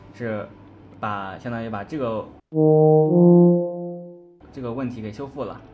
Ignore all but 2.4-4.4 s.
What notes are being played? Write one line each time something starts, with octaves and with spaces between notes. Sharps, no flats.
D#3
F3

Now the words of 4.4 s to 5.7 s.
这个问题给修复了。